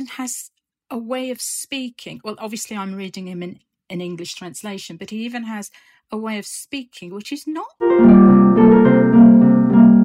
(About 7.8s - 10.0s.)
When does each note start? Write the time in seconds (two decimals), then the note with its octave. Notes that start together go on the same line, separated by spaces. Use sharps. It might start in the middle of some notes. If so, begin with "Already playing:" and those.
Already playing: F4 G4 A#4
7.90 C5
7.98 A#3
8.03 G3
8.09 D5
8.27 C3
8.55 G3 A#3 A4
8.71 A#4
8.84 C3 C5
9.13 G3 A#3
9.41 C3
9.70 G3 A#3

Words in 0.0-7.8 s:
has a way of speaking. Well, obviously, I'm reading him in an English translation, but he even has a way of speaking which is not